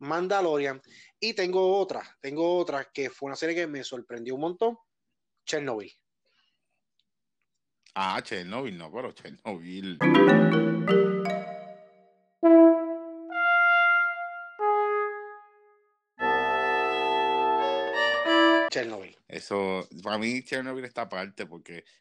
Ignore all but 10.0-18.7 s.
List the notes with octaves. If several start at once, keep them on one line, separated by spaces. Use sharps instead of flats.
D#3 F#3 C4 D4 E4 F4
G#3 D4 D#4 F4 G4 B4
E3 A3 B3 C#5
E4 A#4
F#3 G4 A#4
D#5 F5
E4
F5
G#4
C2 B3 E5 A5
C#5
D5 A#5
E4 D5